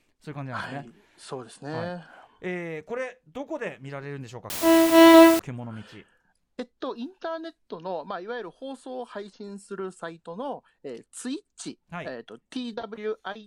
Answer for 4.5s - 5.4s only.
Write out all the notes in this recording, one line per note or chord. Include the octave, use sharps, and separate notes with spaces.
E4
E4